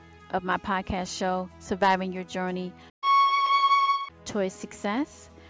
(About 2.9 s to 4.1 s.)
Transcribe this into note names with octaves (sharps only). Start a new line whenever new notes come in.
C#6
C#6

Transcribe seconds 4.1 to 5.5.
Towards Success.